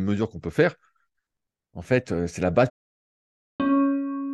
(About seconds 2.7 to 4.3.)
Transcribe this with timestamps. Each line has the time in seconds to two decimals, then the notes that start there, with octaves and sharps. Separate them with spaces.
3.60 C#4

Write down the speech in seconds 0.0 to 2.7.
mesures qu'on peut faire. En fait, euh, c'est la base